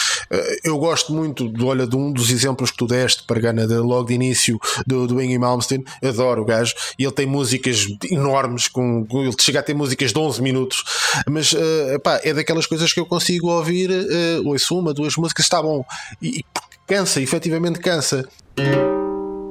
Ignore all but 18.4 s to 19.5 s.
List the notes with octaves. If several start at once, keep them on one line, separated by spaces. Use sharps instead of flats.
C#3
D#4
G3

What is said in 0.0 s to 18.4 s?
uh, eu gosto muito de, olha, de um dos exemplos que tu deste para Gana, de, logo de início do, do Ingy Malmsteen, adoro o gajo, e ele tem músicas enormes com ele chega a ter músicas de 11 minutos, mas uh, é daquelas coisas que eu consigo ouvir, uh, ouço uma, duas músicas, está bom. E, e cansa, efetivamente cansa.